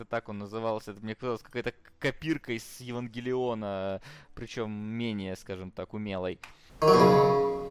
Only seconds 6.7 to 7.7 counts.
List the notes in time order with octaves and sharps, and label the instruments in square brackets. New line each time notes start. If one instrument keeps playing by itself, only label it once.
[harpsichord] D#3
F#3
B2
C#3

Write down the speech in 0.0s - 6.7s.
так он назывался. Это мне казалось какая-то копирка из Евангелиона, причем менее, скажем так, умелой.